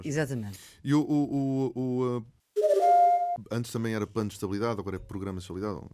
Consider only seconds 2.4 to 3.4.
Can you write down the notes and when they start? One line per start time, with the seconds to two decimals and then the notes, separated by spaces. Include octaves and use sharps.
2.56 G#4
2.63 D#5
2.69 D5
2.75 G4
2.81 F5